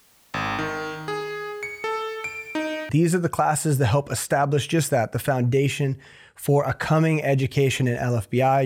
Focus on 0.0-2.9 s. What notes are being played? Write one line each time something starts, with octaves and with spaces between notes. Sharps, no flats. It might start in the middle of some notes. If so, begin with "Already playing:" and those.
G#1
D#3
G#4
C#7
A4
D7
D#4